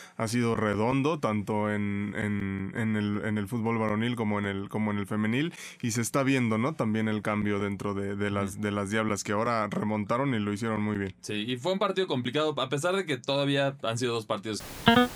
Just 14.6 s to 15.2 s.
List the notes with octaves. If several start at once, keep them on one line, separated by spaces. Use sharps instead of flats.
A#3
B3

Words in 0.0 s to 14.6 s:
Ha sido redondo tanto en, en, en, el, en el fútbol varonil como en el, como en el femenil. Y se está viendo, ¿no? También el cambio dentro de, de las, de las diablas que ahora remontaron y lo hicieron muy bien. Sí, y fue un partido complicado, a pesar de que todavía han sido dos partidos,